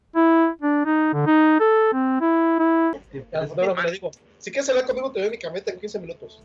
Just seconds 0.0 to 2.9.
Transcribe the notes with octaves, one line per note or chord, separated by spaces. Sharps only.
E4
D4
D#4
D3
D#4
A4
C4
E4
E4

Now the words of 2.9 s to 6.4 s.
Al fotógrafo le digo, si quieres hablar conmigo, te camioneta en 15 minutos.